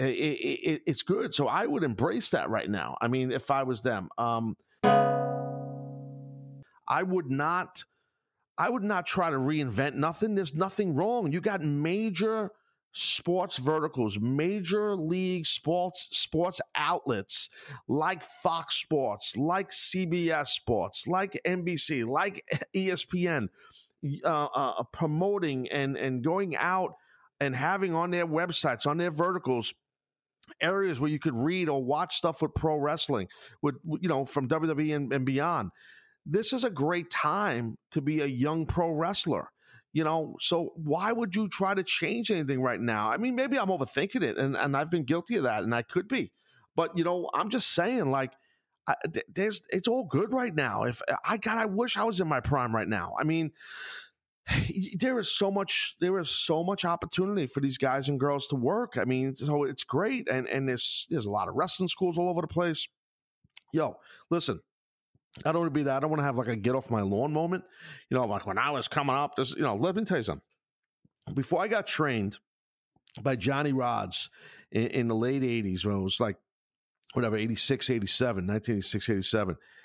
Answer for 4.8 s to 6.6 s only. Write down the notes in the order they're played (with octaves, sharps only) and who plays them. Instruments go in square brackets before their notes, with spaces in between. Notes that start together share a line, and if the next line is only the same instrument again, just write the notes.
[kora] C#3 G#3 B3